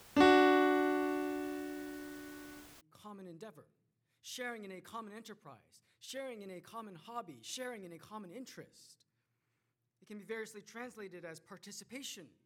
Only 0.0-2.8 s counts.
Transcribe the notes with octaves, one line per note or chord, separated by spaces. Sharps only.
D4 F#4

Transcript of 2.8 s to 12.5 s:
common endeavor, sharing in a common enterprise, sharing in a common hobby, sharing in a common interest. It can be variously translated as participation,